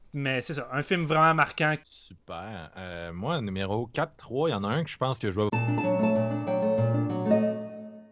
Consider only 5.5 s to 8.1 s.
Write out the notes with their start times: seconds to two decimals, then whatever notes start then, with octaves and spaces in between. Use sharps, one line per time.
5.52 A#2 A5
5.68 D4
5.78 A5
5.84 F#3
5.99 A3 A5
6.15 A#2
6.30 D4
6.47 F#3 G5
6.62 A3
6.78 A#2
6.94 D4
7.09 F#3
7.25 A3
7.31 D#5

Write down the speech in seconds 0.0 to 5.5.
mais c'est ça, un film vraiment marquant. Super. Euh, moi, numéro 4-3, il y en a un que je pense que je vais